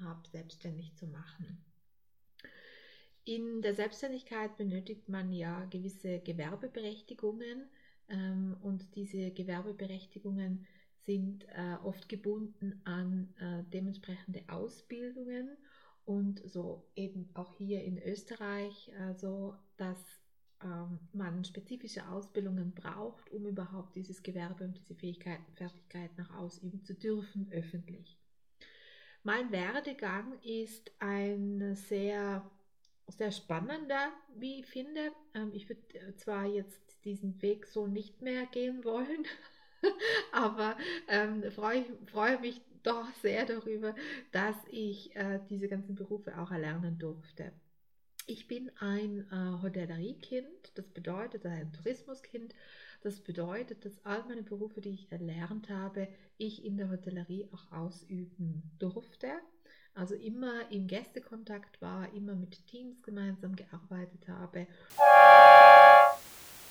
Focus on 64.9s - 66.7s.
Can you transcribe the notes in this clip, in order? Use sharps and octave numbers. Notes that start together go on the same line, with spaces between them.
C#5 D5 F5 G5 G#5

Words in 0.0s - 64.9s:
habe, selbstständig zu machen. In der Selbstständigkeit benötigt man ja gewisse Gewerbeberechtigungen ähm, und diese Gewerbeberechtigungen sind äh, oft gebunden an äh, dementsprechende Ausbildungen und so eben auch hier in Österreich äh, so, dass ähm, man spezifische Ausbildungen braucht, um überhaupt dieses Gewerbe und diese Fähigkeiten, Fertigkeiten auch ausüben zu dürfen öffentlich. Mein Werdegang ist ein sehr sehr spannender, wie ich finde. Ähm, ich würde äh, zwar jetzt diesen Weg so nicht mehr gehen wollen, aber ähm, freue, freue mich doch sehr darüber, dass ich äh, diese ganzen Berufe auch erlernen durfte. Ich bin ein äh, Hotelleriekind, das bedeutet ein Tourismuskind. Das bedeutet, dass all meine Berufe, die ich erlernt habe, ich in der Hotellerie auch ausüben durfte also immer im Gästekontakt war, immer mit Teams gemeinsam gearbeitet habe.